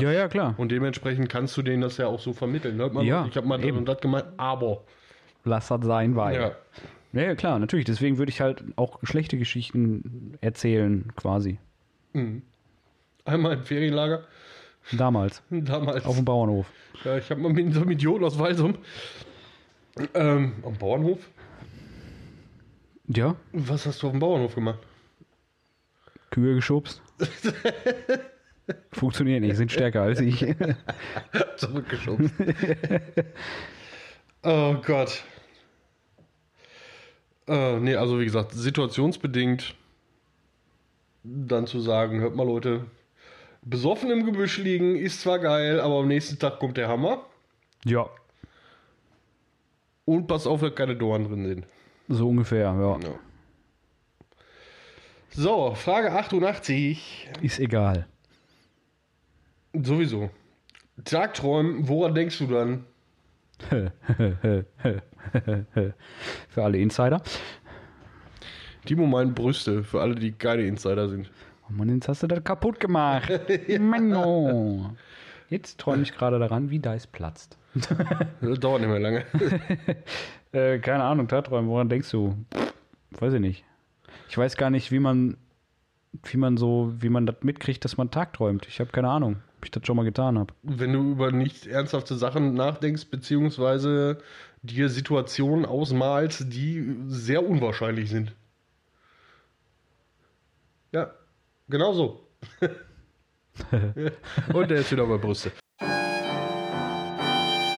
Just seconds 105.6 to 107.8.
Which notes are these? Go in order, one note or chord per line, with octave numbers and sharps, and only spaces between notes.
G2 D3 F3 G#5
G2 D3 F3 G5
F2 D3 F3 B3
F2 D3 F3 B3 G5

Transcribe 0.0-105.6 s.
Ja, ja, klar. Und dementsprechend kannst du denen das ja auch so vermitteln. Hört man, Ja, ich habe mal das eben. und das gemeint, aber. Lass das sein, weil. Ja. Ja. ja, klar, natürlich. Deswegen würde ich halt auch schlechte Geschichten erzählen, quasi. Einmal im Ferienlager, Damals. damals. Auf dem Bauernhof. Ja, ich habe mal mit so einem Idioten aus Walsum ähm, am Bauernhof. Ja, Was hast du auf dem Bauernhof gemacht? Kühe geschubst. Funktioniert nicht, sind stärker als ich. Zurückgeschubst. oh Gott. Äh, nee, also wie gesagt, situationsbedingt dann zu sagen, hört mal Leute, besoffen im Gebüsch liegen ist zwar geil, aber am nächsten Tag kommt der Hammer ja, und pass auf, dass keine Dornen drin sind. so ungefähr, ja. Ja. So, Frage 88. Ist egal. Sowieso. Tagträumen, woran denkst du dann? Für alle Insider. Timo meint Brüste, für alle, die keine Insider sind. Oh Mann, jetzt hast du das kaputt gemacht. Mann, oh. Jetzt träume ich gerade daran, wie Dice platzt. Das dauert nicht mehr lange. Äh, keine Ahnung, Tagträumen, woran denkst du? Weiß ich nicht. Ich weiß gar nicht, wie man, wie man so, wie man das mitkriegt, dass man tagträumt. Ich habe keine Ahnung, ob ich das schon mal getan habe. Wenn du über nicht ernsthafte Sachen nachdenkst, beziehungsweise dir Situationen ausmalst, die sehr unwahrscheinlich sind. Ja, genau so. Und der ist wieder bei Brüste.